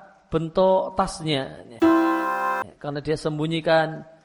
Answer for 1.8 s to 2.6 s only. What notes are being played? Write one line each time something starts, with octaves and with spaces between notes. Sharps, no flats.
G3 C4 E4 F4 C5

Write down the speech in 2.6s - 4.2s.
Karena dia sembunyikan